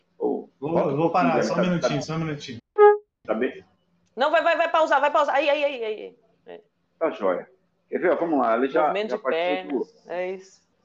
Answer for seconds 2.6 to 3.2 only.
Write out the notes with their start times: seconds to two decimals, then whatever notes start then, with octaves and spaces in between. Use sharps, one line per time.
2.78 G#4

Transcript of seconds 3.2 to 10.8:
Tá bem? Não, vai, vai, vai pausar, vai pausar. Aí, aí, aí, aí. É. Tá jóia. Quer ver? Vamos lá. Ele já, Movimento já de pernas, do, é isso.